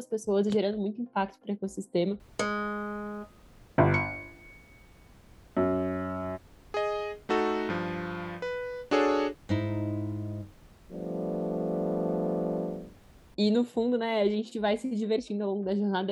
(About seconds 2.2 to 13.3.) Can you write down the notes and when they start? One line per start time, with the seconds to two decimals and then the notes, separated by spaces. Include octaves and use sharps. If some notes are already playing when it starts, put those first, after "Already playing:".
2.39 G#3
3.78 G1
3.94 C#7
5.57 F#2
6.74 G#4 D#5
7.29 A3 D#4 F#4 A4
7.69 G2 F3
8.42 B4
8.91 D4 F#4 G#4 A4 C#5
9.49 G#2 D#4 E4
10.91 F3 G3 A3 B3 D4